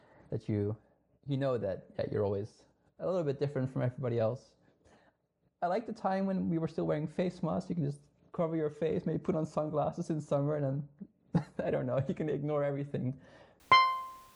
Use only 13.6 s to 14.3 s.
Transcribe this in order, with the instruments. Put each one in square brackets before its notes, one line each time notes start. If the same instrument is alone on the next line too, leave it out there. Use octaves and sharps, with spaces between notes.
[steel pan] C6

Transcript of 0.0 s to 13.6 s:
that you you know that yeah, you're always a little bit different from everybody else. I like the time when we were still wearing face masks. You can just cover your face, maybe put on sunglasses in summer, and then I don't know, you can ignore everything.